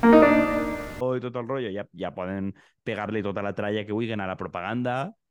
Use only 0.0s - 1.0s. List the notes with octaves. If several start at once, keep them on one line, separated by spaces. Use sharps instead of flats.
A#3
D#4
D4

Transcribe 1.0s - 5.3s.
i tot el rotllo ja, ja poden pegar-li tota la tralla que vulguin a la propaganda,